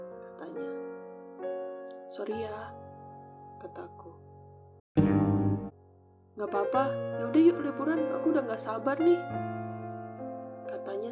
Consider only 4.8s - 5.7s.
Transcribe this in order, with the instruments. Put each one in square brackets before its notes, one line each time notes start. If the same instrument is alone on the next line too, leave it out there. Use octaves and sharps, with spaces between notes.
[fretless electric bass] G#1 G2 D#3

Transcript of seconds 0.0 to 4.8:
katanya. Sorry ya, kataku.